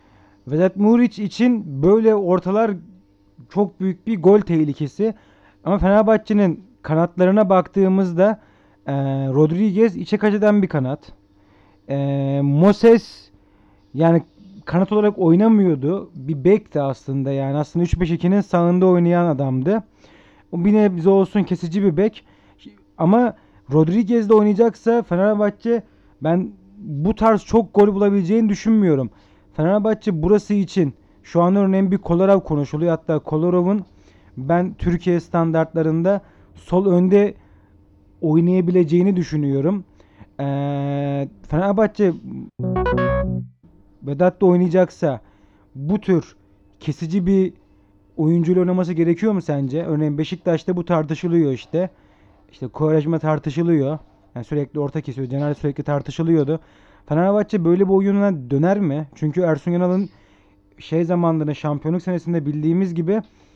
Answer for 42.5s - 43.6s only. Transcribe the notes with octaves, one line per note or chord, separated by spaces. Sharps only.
B2 F#3
B1 F#4
B4
B2 F#3
C#5
B1
B2 F#3